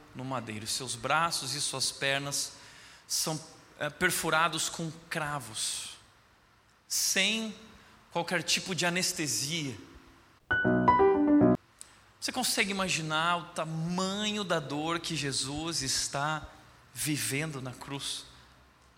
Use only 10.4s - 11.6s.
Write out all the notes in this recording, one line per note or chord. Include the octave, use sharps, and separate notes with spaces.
F#6
B1
B5
G4
D4
D4
B1